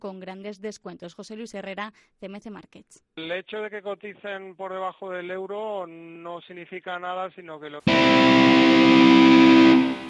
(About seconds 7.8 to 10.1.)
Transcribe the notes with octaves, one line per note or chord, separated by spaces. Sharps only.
C4 E4